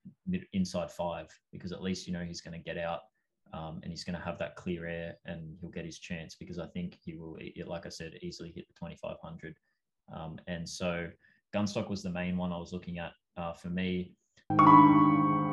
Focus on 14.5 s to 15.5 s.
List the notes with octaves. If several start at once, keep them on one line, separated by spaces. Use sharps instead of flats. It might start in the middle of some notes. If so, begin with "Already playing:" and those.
Already playing: G#2 D#3 G5
C#6
B5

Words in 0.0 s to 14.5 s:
inside five because at least you know he's going to get out um, and he's going to have that clear air and he'll get his chance because I think he will, like I said, easily hit the 2500. Um, and so Gunstock was the main one I was looking at uh, for me.